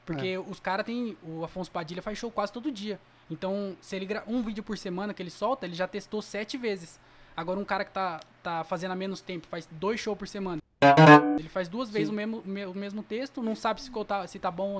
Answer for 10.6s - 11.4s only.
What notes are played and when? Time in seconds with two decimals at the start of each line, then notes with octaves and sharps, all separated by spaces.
10.82 C#3
10.97 D#3
11.06 D3